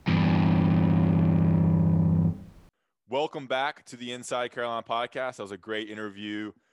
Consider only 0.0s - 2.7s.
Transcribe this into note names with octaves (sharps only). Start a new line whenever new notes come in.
E2 G2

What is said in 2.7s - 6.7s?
Welcome back to the Inside Carolina podcast. That was a great interview